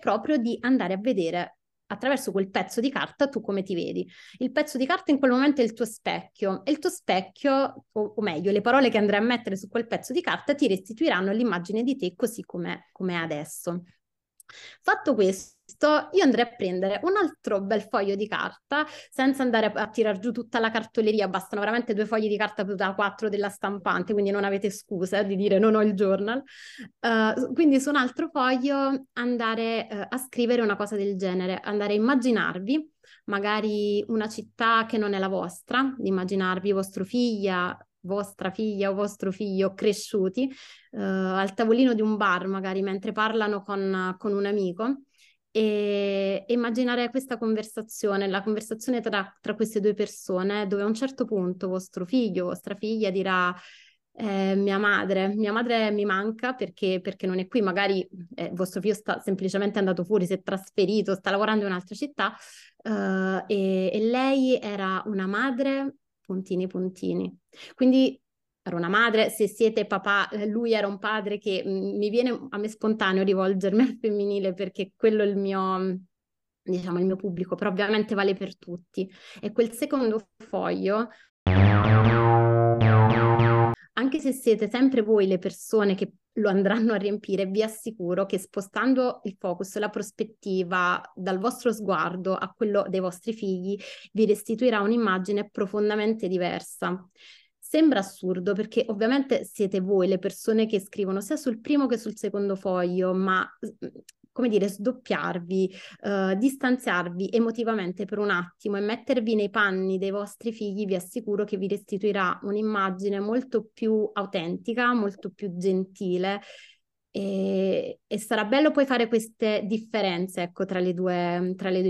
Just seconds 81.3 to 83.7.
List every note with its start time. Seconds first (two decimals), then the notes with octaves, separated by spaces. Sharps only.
81.47 F#2
81.56 G2
81.65 G#2
81.84 A2
82.04 A#2
82.81 A2
83.10 A#2
83.39 A#2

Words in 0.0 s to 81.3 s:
proprio di andare a vedere attraverso quel pezzo di carta tu come ti vedi. Il pezzo di carta in quel momento è il tuo specchio e il tuo specchio, o, o meglio, le parole che andrai a mettere su quel pezzo di carta ti restituiranno l'immagine di te così come è adesso. Fatto questo, io andrei a prendere un altro bel foglio di carta senza andare a, tirar giù tutta la cartoleria, bastano veramente due fogli di carta da quattro della stampante, quindi non avete scuse di dire non ho il journal. Uh, quindi su un altro foglio andare uh, a scrivere una cosa del genere, andare a immaginarvi magari una città che non è la vostra, immaginarvi vostro figlia, vostra figlia o vostro figlio cresciuti uh, al tavolino di un bar, magari mentre parlano con, con un amico. E, immaginare questa conversazione, la conversazione tra, tra, queste due persone, dove a un certo punto vostro figlio, vostra figlia dirà eh, mia madre, mia madre mi manca perché, perché non è qui, magari eh, vostro figlio sta semplicemente andato fuori, si è trasferito, sta lavorando in un'altra città uh, e, e lei era una madre puntini puntini. Quindi era una madre, se siete papà, eh, lui era un padre che mm, mi viene a me spontaneo rivolgermi al femminile perché quello è il mio, diciamo, il mio pubblico, però ovviamente vale per tutti. E quel secondo foglio,